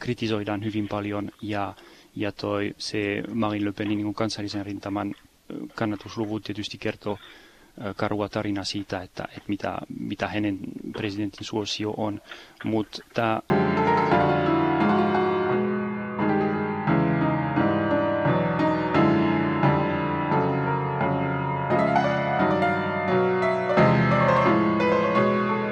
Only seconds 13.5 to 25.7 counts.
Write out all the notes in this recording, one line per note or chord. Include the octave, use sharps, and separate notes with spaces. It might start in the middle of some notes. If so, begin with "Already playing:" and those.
Already playing: F#2 D3 F3 G#3 G4
A4
A#4
A4
F2 D3 G3 F4
F#4
F4
E4
G#2 F3 G#3 F4
F#4
F4
F#4
B2 G#3
G2 D#3 G#3 G#4
G4
G#4
G#4
E2 C#3 E3 G#3 E4
D#4
G#2 E3 G3
D4
E2 B2 F#3 D4
D#4
F#2 D3 F3 G#3 E4
F2 D3 G3
F2 C#3 F#3 A4
A#4
F2 C#3 F#3
F2 C#3 F3 G#3 D#5
E5
F5
F#5
D5
G2 D#3 F#3 D#5
D5
F5
B2 F#3
E5
D5
E2 C3 F3 G#3 D#5
D5
C#5
C5
C#5
A2 F3 G#3
B4
C5
C#5
B2 G#3 C#5
A4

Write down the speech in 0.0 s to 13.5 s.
kritisoidaan hyvin paljon ja, ja toi, se Marine Le Penin niin kansallisen rintaman kannatusluvut tietysti kertoo karua tarina siitä, että, että mitä, mitä hänen presidentin suosio on. Mutta